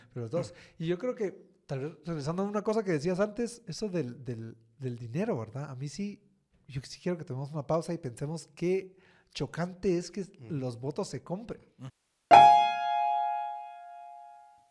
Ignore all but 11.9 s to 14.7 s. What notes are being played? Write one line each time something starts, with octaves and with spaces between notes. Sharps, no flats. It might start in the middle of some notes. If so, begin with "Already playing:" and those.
F5 G#5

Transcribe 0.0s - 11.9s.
pero los dos. Y yo creo que, tal vez, regresando a una cosa que decías antes, eso del, del, del dinero, ¿verdad? A mí sí, yo sí quiero que tomemos una pausa y pensemos qué chocante es que los votos se compren.